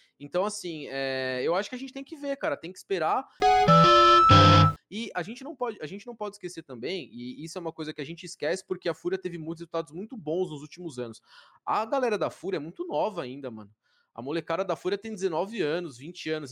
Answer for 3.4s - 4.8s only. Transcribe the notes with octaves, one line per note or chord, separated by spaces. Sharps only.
G#4 F#5
E3 D5 E6
F4
G2 D#3 E3 C5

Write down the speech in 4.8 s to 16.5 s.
E a gente não pode, a gente não pode esquecer também, e isso é uma coisa que a gente esquece, porque a Fúria teve muitos resultados muito bons nos últimos anos. A galera da Fúria é muito nova ainda, mano. A molecada da Fúria tem 19 anos, 20 anos.